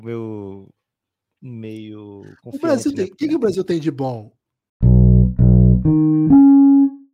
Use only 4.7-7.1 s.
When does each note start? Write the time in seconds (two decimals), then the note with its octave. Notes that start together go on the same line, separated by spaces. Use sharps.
4.83 B1
5.39 B1
5.85 D#3
6.30 C#4